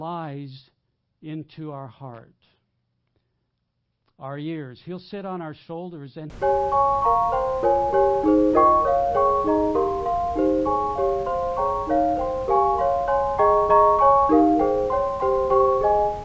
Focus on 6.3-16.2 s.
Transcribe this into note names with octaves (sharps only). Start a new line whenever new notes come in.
G4 C#5 G#5
C#5 G#5 C#6
A#4 F5 A#5 C#6
C5 G5 C6
F4 A#4 C#5 G#5
G4 C#5 G#5
D#4 G#4 C5
F4 A#4 D#5 G5 C#6
A#4 C#5 F5
G#4 C#5 G5 C#6
D#4 G#4 D#5 A#5
G4 A#4 F5 C6
A#4 F5 C6
D#4 G4 C5
G#4 C#5 G#5 C#6
G4 C#5 F5
C5 F5 C6
G#4 C#5 G5 A#5 C#6
D#4 A#4 C#5 F5
C5 G5 C6
G4 A#4 F5 G#5 C#6
C#5 F5 C6
C#5 G#5 C6
G#4 D#5 G5 A#5 C#6
G#4 D#5 A#5 C#6
C#5 G#5 C#6
D#4 G4 A#4 F5
G#4 C5 G5
C#5 G5 C6
G4 C5 G5 C6
G4 C5 G5 C#6
G#4 D#5 G#5